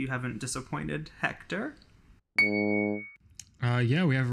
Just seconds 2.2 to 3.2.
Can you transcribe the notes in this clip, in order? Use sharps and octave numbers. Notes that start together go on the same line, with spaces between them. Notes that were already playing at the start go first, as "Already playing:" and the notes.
G#2 C#7